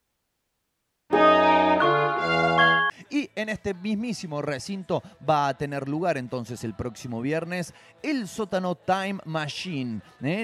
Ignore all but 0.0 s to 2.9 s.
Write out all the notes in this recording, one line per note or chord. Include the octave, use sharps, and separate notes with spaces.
F#2 D#4 G#4
D7
D3 F4 C#6 F#6
E2 F5
C#6 G#6 G7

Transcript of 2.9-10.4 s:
Y en este mismísimo recinto va a tener lugar entonces el próximo viernes el Sótano Time Machine, ¿eh?